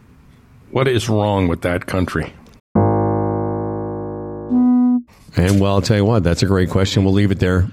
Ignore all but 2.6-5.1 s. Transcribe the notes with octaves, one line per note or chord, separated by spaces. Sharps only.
G#1
B3